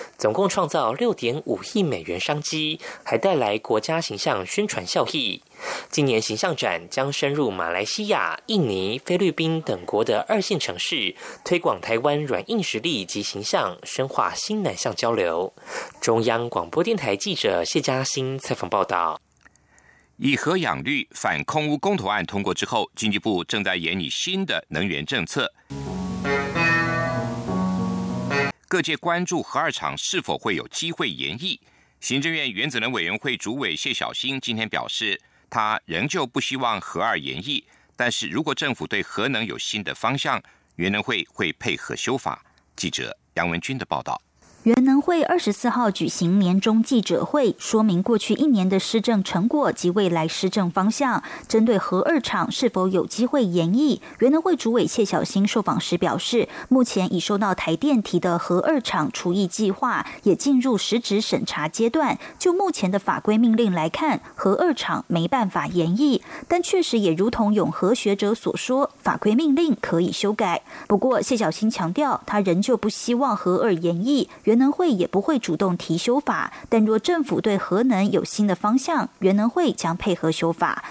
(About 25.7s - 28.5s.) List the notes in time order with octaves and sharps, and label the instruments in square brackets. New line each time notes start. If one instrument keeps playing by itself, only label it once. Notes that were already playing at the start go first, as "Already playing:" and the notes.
Already playing: [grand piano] C#2 C#3
F#2 F#3
A#2 A#3
[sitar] C#3
[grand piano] A#2 A#3
[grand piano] B2 B3 [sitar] E3
[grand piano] B2 B3
B3
A#2 A#3
F#2 F#3
A#2 A#3
B2 B3
[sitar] C#3 [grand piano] B3